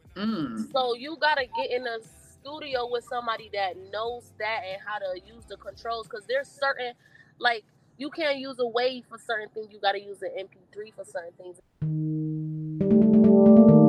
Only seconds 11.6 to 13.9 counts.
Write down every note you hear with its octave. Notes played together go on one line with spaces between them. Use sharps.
D#3
G3
A3
G3
A3
G3
A3
A#3
D#3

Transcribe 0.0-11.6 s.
Mm. So you gotta get in a studio with somebody that knows that and how to use the controls because there's certain like you can't use a wave for certain things. You gotta use an MP3 for certain things.